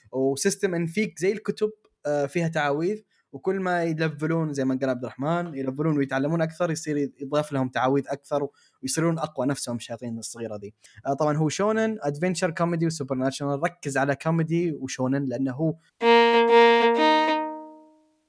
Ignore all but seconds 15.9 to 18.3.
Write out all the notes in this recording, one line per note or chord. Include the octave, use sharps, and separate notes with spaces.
A#3
A#3
D#4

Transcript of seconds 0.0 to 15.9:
و system ان فيك زي الكتب آه فيها تعاويذ. وكل ما يلفلون زي ما قال عبد الرحمن يلفلون ويتعلمون أكثر يصير يضاف لهم تعاويذ أكثر ويصيرون أقوى نفسهم الشياطين الصغيرة ذي. آه طبعا هو شونن adventure comedy و supernatural ركز على كوميدي وشونن لأنه هو